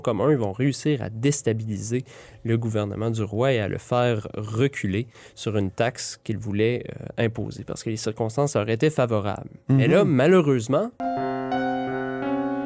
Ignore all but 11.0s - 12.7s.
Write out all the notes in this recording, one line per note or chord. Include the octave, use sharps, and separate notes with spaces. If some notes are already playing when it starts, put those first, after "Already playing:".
Already playing: C4 F5
C3
C4 F#5
C3
C#4